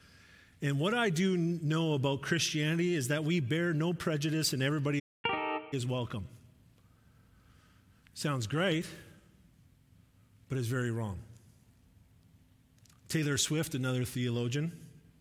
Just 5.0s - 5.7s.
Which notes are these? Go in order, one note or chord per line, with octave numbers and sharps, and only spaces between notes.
D#4 G4 A4 A#4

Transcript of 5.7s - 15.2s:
is welcome. Sounds great, but it's very wrong. Taylor Swift, another theologian,